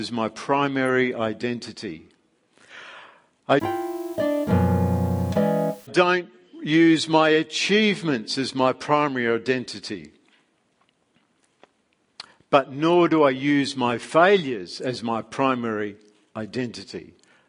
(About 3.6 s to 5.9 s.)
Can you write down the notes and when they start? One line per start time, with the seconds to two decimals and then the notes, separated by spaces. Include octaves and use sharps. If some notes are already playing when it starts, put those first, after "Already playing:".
3.61 E4 F4 G5
4.18 D4 D5 D#5
4.47 F#2 B2 F3 A#3
5.35 E3 G#3 C#4 E4 D5 D#5